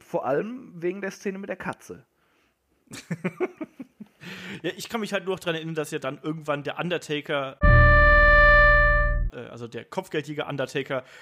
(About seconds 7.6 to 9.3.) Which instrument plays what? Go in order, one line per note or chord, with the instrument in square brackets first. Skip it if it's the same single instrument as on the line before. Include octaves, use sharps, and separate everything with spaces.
[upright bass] D#1 A#1 [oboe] D5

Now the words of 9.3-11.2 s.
äh, also der Kopfgeldjäger Undertaker,